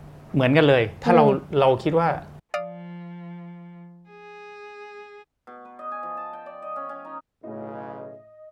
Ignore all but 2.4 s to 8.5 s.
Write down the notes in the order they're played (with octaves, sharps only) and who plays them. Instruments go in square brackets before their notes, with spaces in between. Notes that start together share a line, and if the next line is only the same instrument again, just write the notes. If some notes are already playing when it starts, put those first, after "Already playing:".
[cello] F3 [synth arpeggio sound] D5 F5 D#6
[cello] G#4
[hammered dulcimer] B2
B4
D#5
G#5
F3
A5
G5
D5
D#5
C#4
C#4
D#4
[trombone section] B1 C#3 [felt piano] A2 [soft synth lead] D#5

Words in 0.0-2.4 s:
เหมือนกันเลย ถ้าเราอืมเราคิดว่า